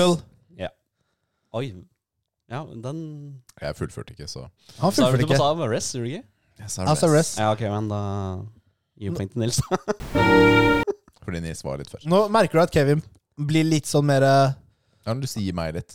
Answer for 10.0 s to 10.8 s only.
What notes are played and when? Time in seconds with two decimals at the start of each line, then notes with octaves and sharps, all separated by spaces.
10.15 A2 F#3 D4 A#4